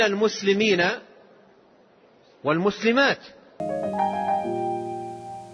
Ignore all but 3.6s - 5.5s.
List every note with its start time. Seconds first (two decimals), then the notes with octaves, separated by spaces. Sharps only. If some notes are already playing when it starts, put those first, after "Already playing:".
Already playing: F2 D#3 G#3 D#5 F5
3.69 C#5
3.83 G2 G3 D#5
3.93 G#5
3.98 G5 A#5
4.13 F5 G#5
4.28 D#5 G5
4.44 A#2 G3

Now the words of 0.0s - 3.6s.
المسلمين والمسلمات